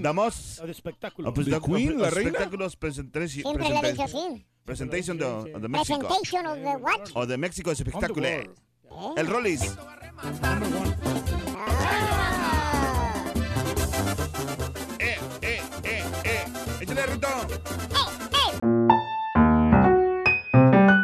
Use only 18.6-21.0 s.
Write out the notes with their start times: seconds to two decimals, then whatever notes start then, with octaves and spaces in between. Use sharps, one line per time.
18.62 A#2
18.90 A5
19.35 D#2
19.72 C2
19.84 F#4
20.26 D#7
20.54 C3
20.73 G3
20.88 F#6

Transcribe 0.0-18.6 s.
the most de espectáculo. uh, pues, ¿The the- Queen, uh, la reina? espectáculos presentation así. presentation de of the Mexico Presentation of the what? o de México espectacular. ¿Eh? El Rollis. Rito. ¡Eh, eh!